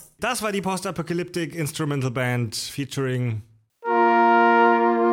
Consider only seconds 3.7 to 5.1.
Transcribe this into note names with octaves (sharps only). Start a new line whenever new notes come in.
A#3 F4 A#4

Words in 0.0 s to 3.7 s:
Das war die Post-Apocalyptic Instrumental Band featuring